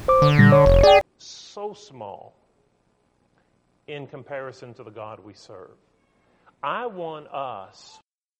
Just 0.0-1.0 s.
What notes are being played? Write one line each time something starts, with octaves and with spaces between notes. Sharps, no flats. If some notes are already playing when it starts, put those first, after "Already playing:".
C5 D6
D3
A#2 G3 A#6
C#5
F1
G#4 D5 G5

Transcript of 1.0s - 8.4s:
so small in comparison to the God we serve. I want us